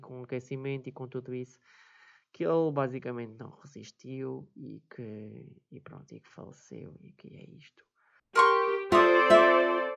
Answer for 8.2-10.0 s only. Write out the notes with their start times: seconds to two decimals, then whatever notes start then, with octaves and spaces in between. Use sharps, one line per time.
8.35 G4 A#4 C6 C#6
8.92 C4 F4 A4 C5 D5 E5 D#6
9.30 F4 E5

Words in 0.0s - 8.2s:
com aquecimento e com tudo isso, que ele basicamente não resistiu e que, e pronto, e que faleceu e que é isto.